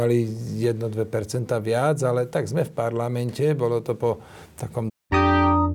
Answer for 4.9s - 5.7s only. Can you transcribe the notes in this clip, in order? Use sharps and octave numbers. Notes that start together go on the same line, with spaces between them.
F2 D4 G4 A#5 D#6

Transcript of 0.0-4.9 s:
mali 1-2% viac, ale tak sme v parlamente, bolo to po takom